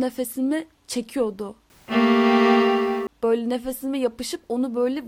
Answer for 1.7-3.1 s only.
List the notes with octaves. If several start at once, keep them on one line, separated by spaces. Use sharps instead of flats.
A3 A#3 G4